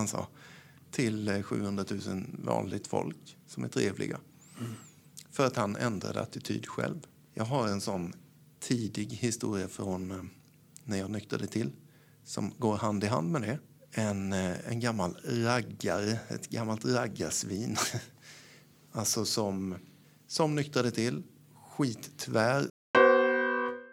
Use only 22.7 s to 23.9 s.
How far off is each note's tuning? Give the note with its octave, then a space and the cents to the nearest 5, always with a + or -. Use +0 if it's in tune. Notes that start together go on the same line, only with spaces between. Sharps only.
B3 -10 F#4 +40 C5 +0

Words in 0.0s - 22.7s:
han sa, till eh, 700 000 vanligt folk som är trevliga. För att han ändrade attityd själv. Jag har en sån tidig historia från eh, när jag nyktrade till som går hand i hand med det. En, eh, en gammal raggare, ett gammalt raggarsvin. alltså som, som nyktrade till, skittvär